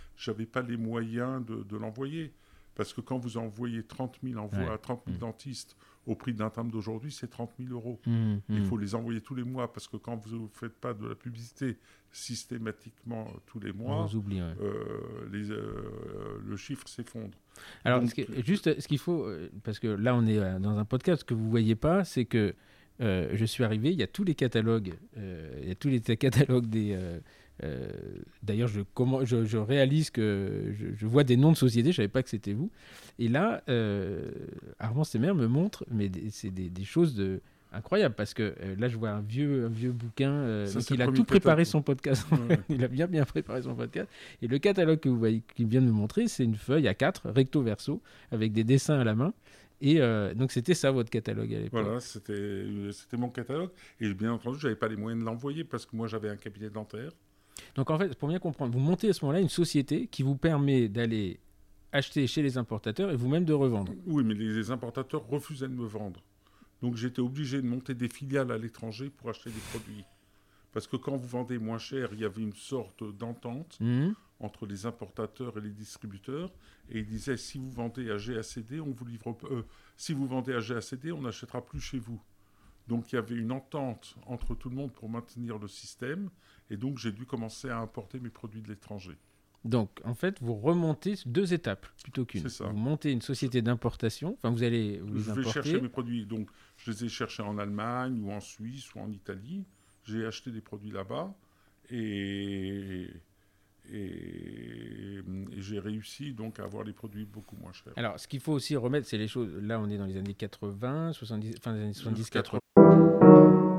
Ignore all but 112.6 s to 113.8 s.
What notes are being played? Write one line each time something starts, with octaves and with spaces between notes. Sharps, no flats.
E3 G3
D#3 F#3